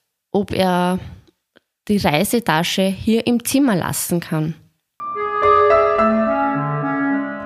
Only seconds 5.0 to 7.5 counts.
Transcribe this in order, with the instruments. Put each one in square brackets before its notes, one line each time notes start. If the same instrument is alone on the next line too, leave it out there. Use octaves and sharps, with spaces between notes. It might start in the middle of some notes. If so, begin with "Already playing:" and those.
Already playing: [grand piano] D6
[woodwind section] G#4
[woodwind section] G#4 [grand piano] D5 D6
[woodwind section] G#4 [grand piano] E5 E6
[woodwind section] A3 [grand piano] E5 E6
[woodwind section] C#4
D3
C#4
G#3